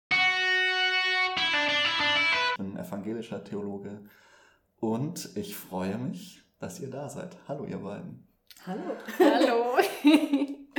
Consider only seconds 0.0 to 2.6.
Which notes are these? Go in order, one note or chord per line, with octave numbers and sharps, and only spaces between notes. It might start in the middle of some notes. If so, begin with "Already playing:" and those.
F#4
E4
D4
D4
E4
D4
E4
B4